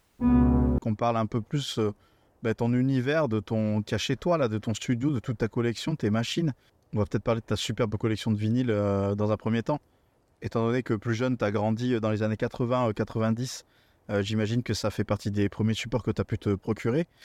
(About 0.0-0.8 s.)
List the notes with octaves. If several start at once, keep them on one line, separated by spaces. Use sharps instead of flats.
C#2 B2 B3